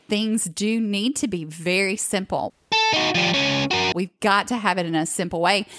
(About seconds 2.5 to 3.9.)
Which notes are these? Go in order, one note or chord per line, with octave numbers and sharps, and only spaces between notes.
A4
D#4 F#4
F3 G3
C#2 C#4
F#4 A#4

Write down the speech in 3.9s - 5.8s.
We've got to have it in a simple way.